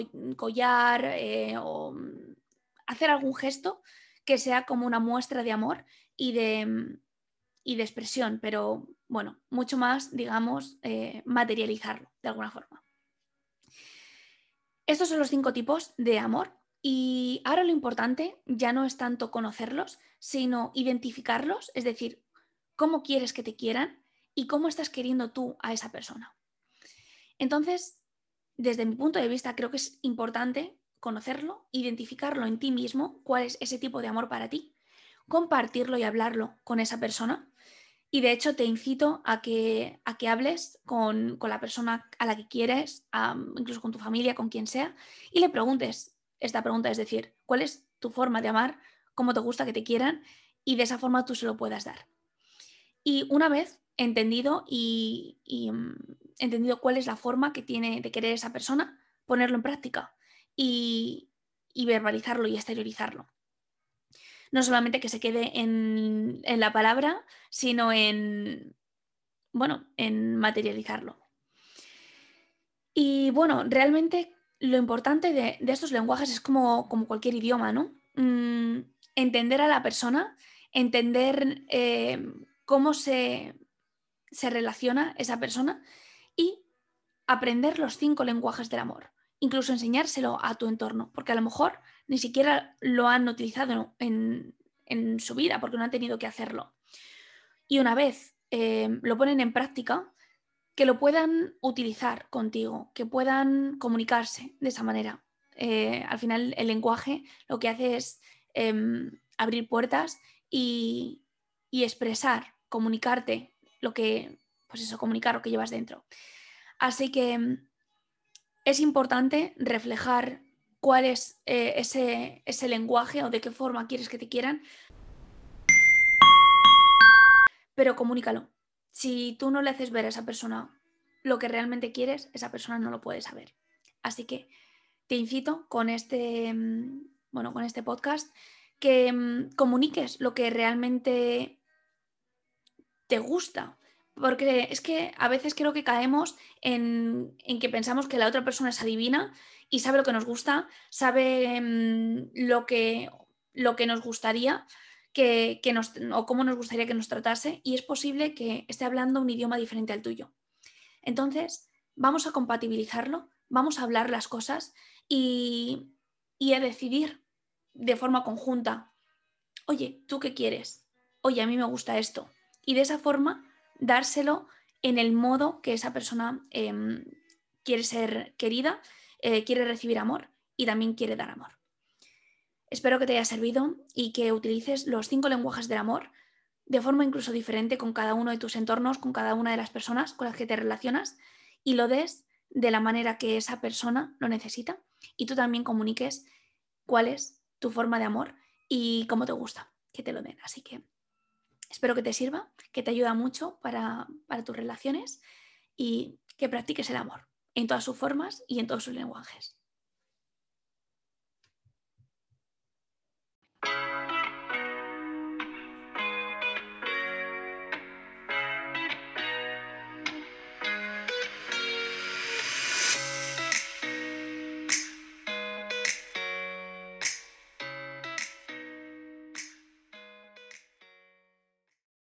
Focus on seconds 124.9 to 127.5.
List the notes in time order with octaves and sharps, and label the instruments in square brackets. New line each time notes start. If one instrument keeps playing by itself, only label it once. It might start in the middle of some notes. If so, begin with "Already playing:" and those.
[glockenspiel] C7
C#6
C#6
G6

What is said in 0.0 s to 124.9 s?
collar eh, o hacer algún gesto que sea como una muestra de amor y de, y de expresión, pero bueno, mucho más, digamos, eh, materializarlo de alguna forma. Estos son los cinco tipos de amor y ahora lo importante ya no es tanto conocerlos, sino identificarlos, es decir, cómo quieres que te quieran y cómo estás queriendo tú a esa persona. Entonces, desde mi punto de vista, creo que es importante conocerlo, identificarlo en ti mismo, cuál es ese tipo de amor para ti, compartirlo y hablarlo con esa persona. Y de hecho te incito a que, a que hables con, la persona a la que quieres, incluso con tu familia, con quien sea, y le preguntes esta pregunta, es decir, ¿cuál es tu forma de amar? ¿Cómo te gusta que te quieran? Y de esa forma tú se lo puedas dar. Y una vez entendido y, mm, entendido cuál es la forma que tiene de querer esa persona, ponerlo en práctica y, verbalizarlo y exteriorizarlo. No solamente que se quede en, la palabra, sino en, bueno, en materializarlo. Y bueno, realmente lo importante de, estos lenguajes es como, como, cualquier idioma, ¿no? Mm, entender a la persona, entender eh, cómo se, se relaciona esa persona y aprender los cinco lenguajes del amor incluso enseñárselo a tu entorno, porque a lo mejor ni siquiera lo han utilizado en, su vida, porque no han tenido que hacerlo. Y una vez eh, lo ponen en práctica, que lo puedan utilizar contigo, que puedan comunicarse de esa manera. Eh, al final el lenguaje lo que hace es em, abrir puertas y, y, expresar, comunicarte lo que, pues eso, comunicar lo que llevas dentro. Así que es importante reflejar cuál es eh, ese, ese lenguaje o de qué forma quieres que te quieran,